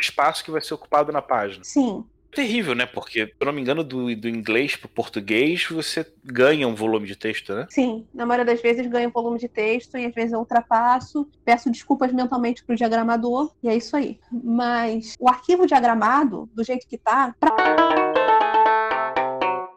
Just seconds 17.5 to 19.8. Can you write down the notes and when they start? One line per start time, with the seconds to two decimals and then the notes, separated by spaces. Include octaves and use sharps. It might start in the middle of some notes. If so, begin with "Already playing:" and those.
Already playing: A3
17.58 F#4
17.65 D#3
17.78 E4
17.90 D#3
17.97 F#4
18.15 A3 C5
18.28 A4
18.40 A3 G#4
18.54 A4
18.66 A3
18.91 C3
19.16 C3
19.41 F#3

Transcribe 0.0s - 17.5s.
espaço que vai ser ocupado na página. Sim terrível, né? Porque, se eu não me engano, do, do inglês para o português, você ganha um volume de texto, né? Sim, na maioria das vezes ganha um volume de texto e às vezes eu ultrapasso, peço desculpas mentalmente pro diagramador e é isso aí. Mas o arquivo diagramado, do jeito que tá, para